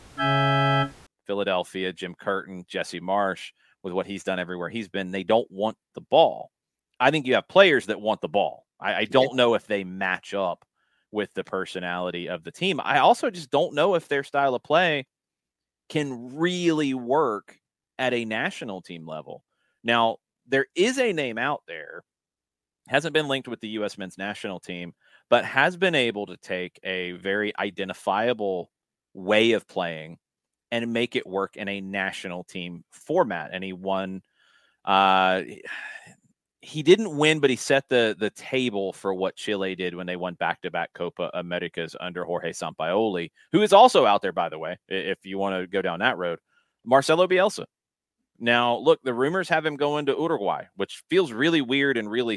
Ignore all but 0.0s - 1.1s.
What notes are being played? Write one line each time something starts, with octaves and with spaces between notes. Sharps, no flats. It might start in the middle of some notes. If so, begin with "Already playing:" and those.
C#3 E5 G#5 G6